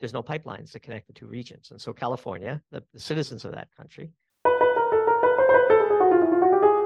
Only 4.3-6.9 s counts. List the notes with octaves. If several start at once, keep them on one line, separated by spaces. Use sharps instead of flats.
B4
B4
A#4
A4
A#4
B4
C5
C5
B4
A4
G#4
G#4
F#4
F4
E4
F4
F#4
G4
G#4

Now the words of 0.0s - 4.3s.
There's no pipelines to connect the two regions. And so California, the, the citizens of that country,